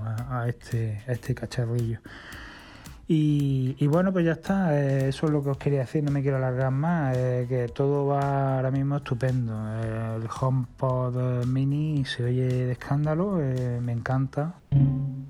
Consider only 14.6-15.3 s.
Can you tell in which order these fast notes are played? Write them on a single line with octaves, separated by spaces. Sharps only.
C#3 C#4 C4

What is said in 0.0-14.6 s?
a, este, a este cacharrillo. Y, bueno, pues ya está, eh, eso es lo que os quería decir, no me quiero alargar más, eh, que todo va ahora mismo estupendo. el HomePod Mini se oye de escándalo, eh, me encanta,